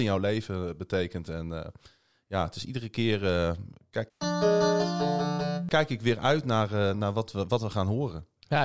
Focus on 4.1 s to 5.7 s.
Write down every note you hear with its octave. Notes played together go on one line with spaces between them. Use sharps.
F3 D4
G#3
D4
F4
D3
D3
D3